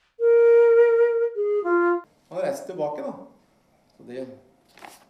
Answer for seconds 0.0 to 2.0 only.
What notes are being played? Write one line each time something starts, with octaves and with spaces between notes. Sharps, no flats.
A#4
G#4
F4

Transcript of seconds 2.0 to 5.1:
han reiste tilbake, da. Så det